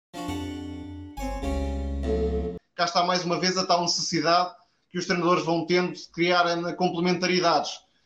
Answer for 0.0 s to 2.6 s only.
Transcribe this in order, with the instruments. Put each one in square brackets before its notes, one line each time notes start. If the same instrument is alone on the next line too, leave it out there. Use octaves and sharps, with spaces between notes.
[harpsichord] F3 D4 F#4
[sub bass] F2 [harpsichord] D4 G4 F#5
[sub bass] G1 [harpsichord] C4 C#5 G#5
[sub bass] C#2 [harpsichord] C#3 G3 C#4
[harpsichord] B1 F2 A2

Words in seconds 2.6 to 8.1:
Cá está mais uma vez a tal necessidade que os treinadores vão tendo de criar complementaridades.